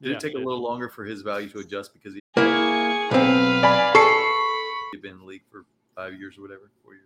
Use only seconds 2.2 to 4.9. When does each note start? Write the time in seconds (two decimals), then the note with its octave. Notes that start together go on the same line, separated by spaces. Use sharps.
2.37 A#3 E4 G#4 C#6
3.11 B1 C4 B4 F5
3.63 D5 G#5 B5
3.95 A4 B5 C#6 C7 C#7